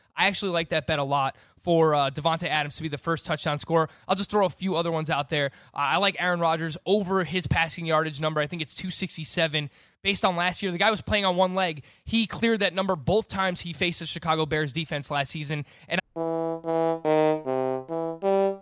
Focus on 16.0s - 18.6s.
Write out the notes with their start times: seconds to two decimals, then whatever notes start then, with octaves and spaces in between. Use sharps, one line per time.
16.16 E3
16.65 E3
17.05 D#3
17.46 C3
17.89 E3
18.23 G3